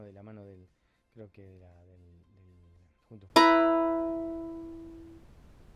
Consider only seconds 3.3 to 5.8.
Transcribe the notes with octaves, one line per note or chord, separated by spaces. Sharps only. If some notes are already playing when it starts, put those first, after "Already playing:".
E4 B4 A#5